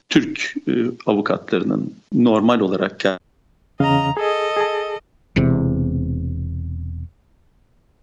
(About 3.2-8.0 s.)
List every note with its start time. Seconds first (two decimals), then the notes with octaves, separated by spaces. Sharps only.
3.80 E2 C#3 D#5 F5 A#5
4.17 G#4 A4 D#5
4.56 G#4 A5
5.36 E1 E2 C3